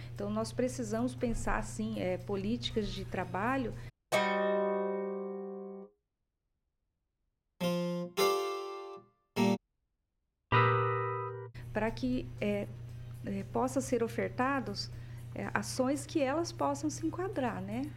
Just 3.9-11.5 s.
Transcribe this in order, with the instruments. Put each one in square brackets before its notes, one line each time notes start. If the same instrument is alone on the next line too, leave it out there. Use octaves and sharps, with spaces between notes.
[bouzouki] G3 D#4 F#4 C5
[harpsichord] F3 F4
F4 G4 A4 B4 D5 F5
A#2 G3 A3 A#3
[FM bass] A#2 [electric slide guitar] G4 A#4 B4 [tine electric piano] B5 D#6 E6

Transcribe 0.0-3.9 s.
Então nós precisamos pensar assim é, políticas de trabalho